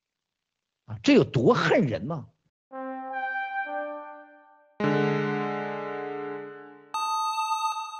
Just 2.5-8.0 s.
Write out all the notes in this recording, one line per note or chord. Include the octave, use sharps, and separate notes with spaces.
C4
G5
D4
D3 G#3
A5 D#6